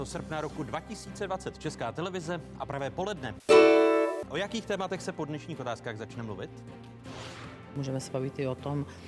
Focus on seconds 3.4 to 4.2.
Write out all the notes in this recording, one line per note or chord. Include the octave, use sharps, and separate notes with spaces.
E4 F#4 A4 D5